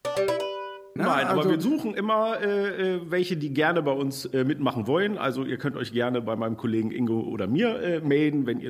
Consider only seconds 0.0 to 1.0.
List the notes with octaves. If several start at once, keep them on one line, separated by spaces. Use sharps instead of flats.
D4
G3
E4
B4